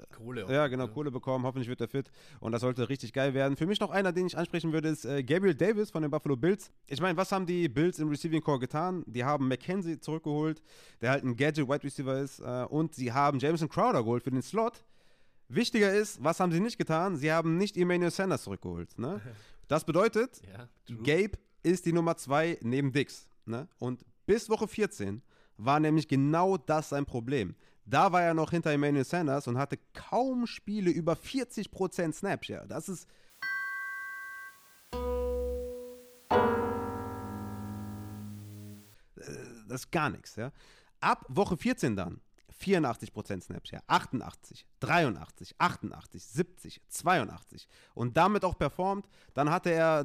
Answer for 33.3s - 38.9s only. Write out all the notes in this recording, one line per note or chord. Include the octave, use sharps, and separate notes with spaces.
C#6 G6 B6
C2 B3
F1 G#2 G#3 A#3 B4 F#5 A5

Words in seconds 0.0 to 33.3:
Kohle auch. Ja, genau, Kohle bekommen. Hoffentlich wird er fit. Und das sollte richtig geil werden. Für mich noch einer, den ich ansprechen würde, ist äh, Gabriel Davis von den Buffalo Bills. Ich meine, was haben die Bills im Receiving Core getan? Die haben McKenzie zurückgeholt, der halt ein Gadget Wide Receiver ist. Äh, und sie haben Jameson Crowder geholt für den Slot. Wichtiger ist, was haben sie nicht getan? Sie haben nicht Emmanuel Sanders zurückgeholt. Ne? Das bedeutet, Ja. Gabe ist die Nummer 2 neben Dix. Ne? Und bis Woche 14 war nämlich genau das sein Problem. Da war er noch hinter Emmanuel Sanders und hatte kaum Spiele über 40% Snaps. Ja. Das, ist,